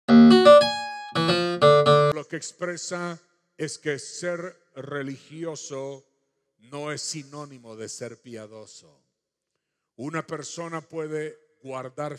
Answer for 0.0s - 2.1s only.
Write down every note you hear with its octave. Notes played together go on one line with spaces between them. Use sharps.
D#2
F#4
D4
G#5
E3
F3
D3
D3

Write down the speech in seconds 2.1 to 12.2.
lo que expresa es que ser religioso no es sinónimo de ser piadoso. Una persona puede guardar